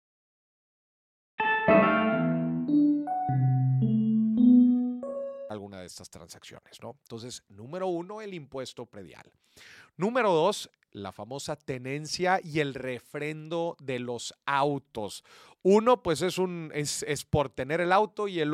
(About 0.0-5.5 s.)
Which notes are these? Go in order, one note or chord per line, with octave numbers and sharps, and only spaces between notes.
A4 A5
G3 A3 D#4 E5
A4 F5 G5
E2
D4
F#5
C3
A3
B3
C#5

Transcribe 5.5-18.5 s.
alguna de estas transacciones, ¿no? Entonces, número uno, el impuesto predial. Número dos, la famosa tenencia y el refrendo de los autos. Uno, pues es, un, es, es, por tener el auto y el